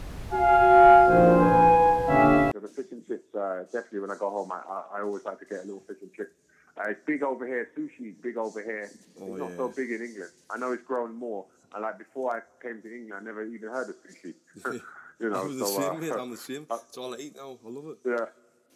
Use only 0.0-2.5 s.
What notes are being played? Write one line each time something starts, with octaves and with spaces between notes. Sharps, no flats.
F#4 F5 G#5
A#1 D#3 C5
B4 G#5
A#2 D3 C#4 G4 E5 F5